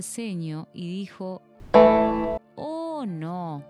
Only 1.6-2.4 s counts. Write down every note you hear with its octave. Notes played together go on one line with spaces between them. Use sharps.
E3 A3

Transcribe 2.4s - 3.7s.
Oh, no,